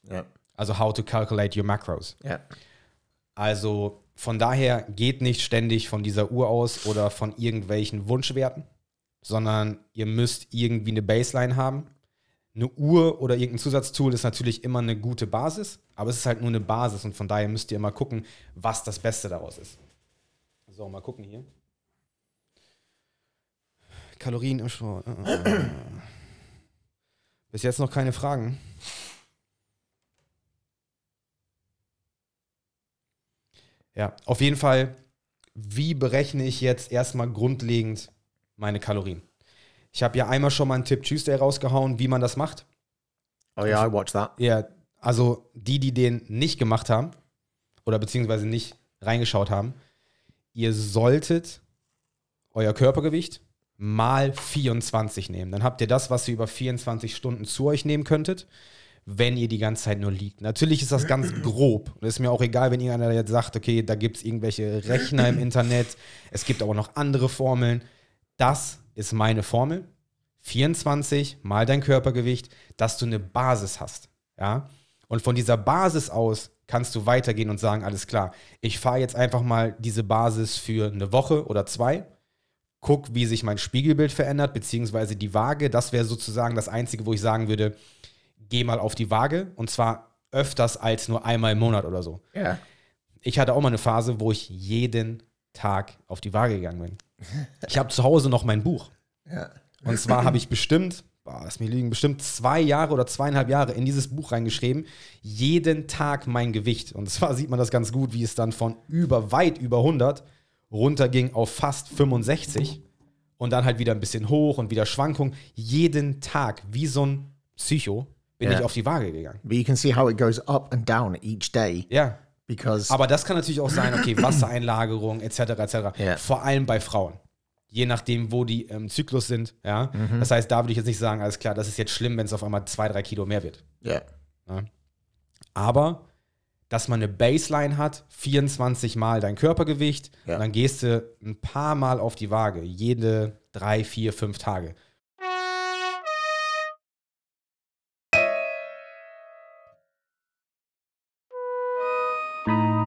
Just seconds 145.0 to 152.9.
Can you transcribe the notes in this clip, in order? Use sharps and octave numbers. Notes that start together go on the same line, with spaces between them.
F#4
D#5
C#5 D#5 E5 D#7
B4
D#5 D#6
A2 D#4 A#5 B5 D#6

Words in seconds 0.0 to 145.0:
Yeah, Also how to calculate your macros. yeah, Also von daher geht nicht ständig von dieser Uhr aus oder von irgendwelchen Wunschwerten, sondern ihr müsst irgendwie eine Baseline haben. Eine Uhr oder irgendein Zusatztool ist natürlich immer eine gute Basis, aber es ist halt nur eine Basis und von daher müsst ihr immer gucken, was das Beste daraus ist. So, mal gucken hier. Kalorien im Sport. Bis jetzt noch keine Fragen. Ja, auf jeden Fall, wie berechne ich jetzt erstmal grundlegend meine Kalorien? Ich habe ja einmal schon mal einen Tipp Tuesday rausgehauen, wie man das macht. Oh yeah, I watched that. Ja, also die, die den nicht gemacht haben oder beziehungsweise nicht reingeschaut haben, ihr solltet euer Körpergewicht mal 24 nehmen. Dann habt ihr das, was ihr über 24 Stunden zu euch nehmen könntet, wenn ihr die ganze Zeit nur liegt. Natürlich ist das ganz grob. Und ist mir auch egal, wenn irgendeiner jetzt sagt, okay, da gibt es irgendwelche Rechner im Internet. Es gibt aber noch andere Formeln. Das ist meine Formel. 24 mal dein Körpergewicht, dass du eine Basis hast. Ja? Und von dieser Basis aus kannst du weitergehen und sagen, alles klar, ich fahre jetzt einfach mal diese Basis für eine Woche oder zwei, guck, wie sich mein Spiegelbild verändert, beziehungsweise die Waage. Das wäre sozusagen das Einzige, wo ich sagen würde, geh mal auf die Waage und zwar öfters als nur einmal im Monat oder so. Yeah. Ich hatte auch mal eine Phase, wo ich jeden Tag auf die Waage gegangen bin. Ich habe zu Hause noch mein Buch. Yeah. Und zwar habe ich bestimmt, boah, lass mich liegen, bestimmt zwei Jahre oder zweieinhalb Jahre in dieses Buch reingeschrieben, jeden Tag mein Gewicht. Und zwar sieht man das ganz gut, wie es dann von über, weit über 100 runterging auf fast 65 und dann halt wieder ein bisschen hoch und wieder Schwankungen. Jeden Tag, wie so ein Psycho, bin Ja. ich auf die Waage gegangen. But you can see how it goes up and down each day Ja. because Aber das kann natürlich auch sein, okay, Wassereinlagerung etc. etc. Ja. Vor allem bei Frauen. Je nachdem, wo die im Zyklus sind. Ja? Das heißt, da würde ich jetzt nicht sagen, alles klar, das ist jetzt schlimm, wenn es auf einmal zwei, drei Kilo mehr wird. yeah, Aber, dass man eine Baseline hat, 24 Mal dein Körpergewicht, Ja. und dann gehst du ein paar Mal auf die Waage, jede drei, vier, fünf Tage.